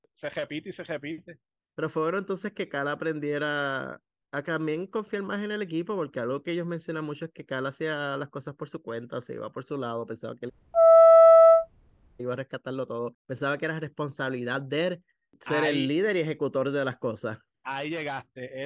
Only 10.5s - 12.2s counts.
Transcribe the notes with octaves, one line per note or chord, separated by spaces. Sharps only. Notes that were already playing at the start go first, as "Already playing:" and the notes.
E5